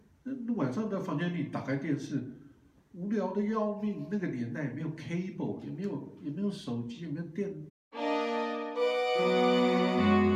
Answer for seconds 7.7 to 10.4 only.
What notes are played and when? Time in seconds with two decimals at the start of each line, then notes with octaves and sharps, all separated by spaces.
7.93 A#3 D4 D#5
8.76 B4 D#5 F#5 D6
9.16 F#3 B3
9.96 F#2 G#3 F#4